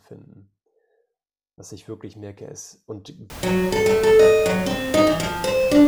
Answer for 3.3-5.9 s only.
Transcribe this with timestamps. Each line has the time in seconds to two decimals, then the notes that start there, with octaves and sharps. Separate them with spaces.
3.43 F#3
3.72 A4
3.86 A3
4.03 A4
4.19 D#5
4.46 F#3
4.66 C4
4.94 D#4
5.07 E3
5.20 F3
5.44 C5
5.71 D4